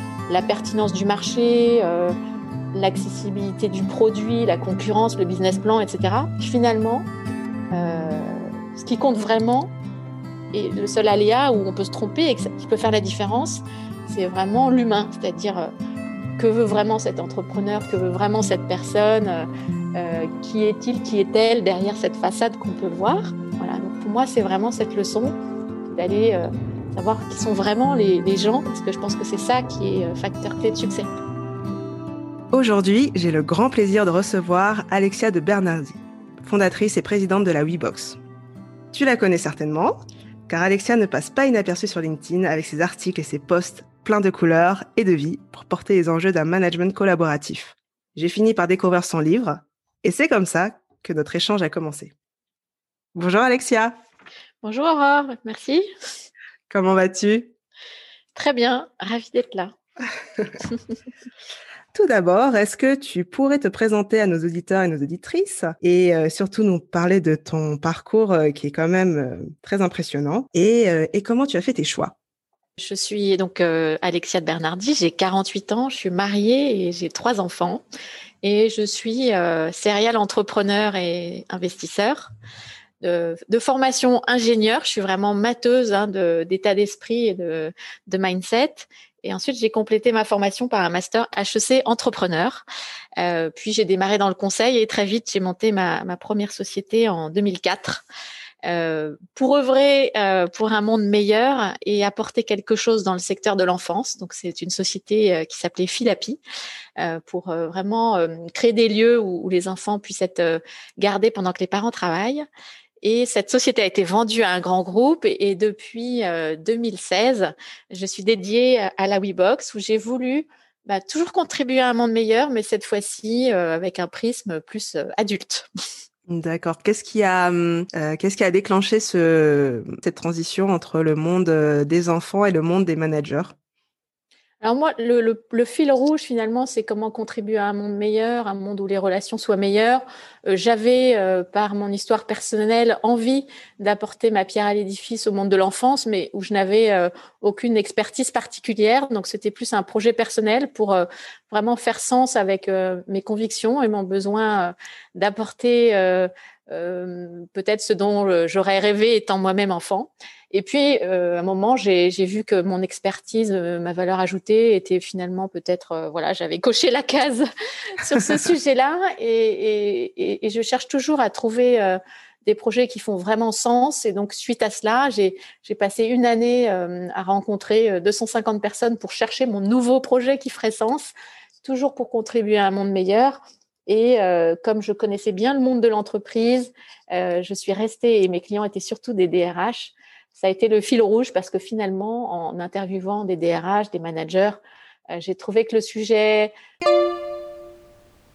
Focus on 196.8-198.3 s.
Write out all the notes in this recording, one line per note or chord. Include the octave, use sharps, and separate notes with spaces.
F4 D5